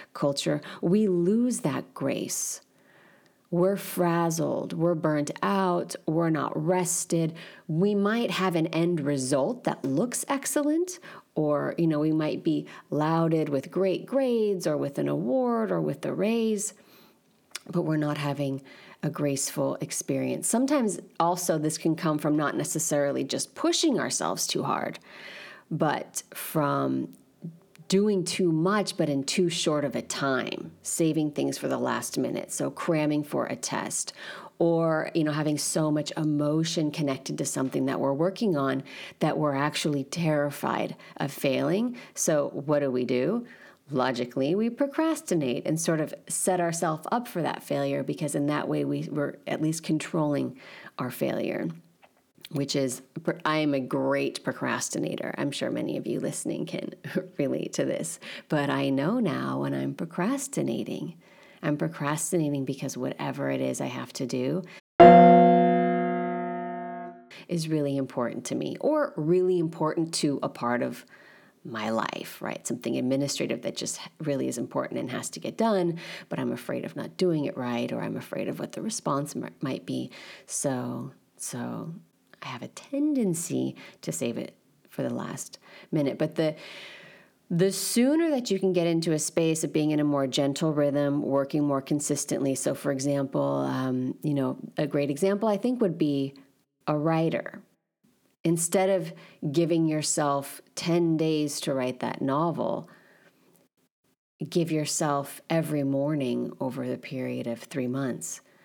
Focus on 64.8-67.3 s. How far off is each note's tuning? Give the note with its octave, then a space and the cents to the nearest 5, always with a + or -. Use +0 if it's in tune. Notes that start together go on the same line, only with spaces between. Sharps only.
F3 +45 B3 +0 F5 -20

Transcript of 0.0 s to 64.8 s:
culture, we lose that grace. We're frazzled, we're burnt out, we're not rested. We might have an end result that looks excellent, or you know, we might be lauded with great grades or with an award or with a raise, but we're not having a graceful experience. Sometimes also this can come from not necessarily just pushing ourselves too hard, but from doing too much but in too short of a time, saving things for the last minute, so cramming for a test or you know having so much emotion connected to something that we're working on that we're actually terrified of failing. So what do we do? Logically we procrastinate and sort of set ourselves up for that failure because in that way we, we're at least controlling our failure which is I am a great procrastinator. I'm sure many of you listening can relate to this. But I know now when I'm procrastinating, I'm procrastinating because whatever it is I have to do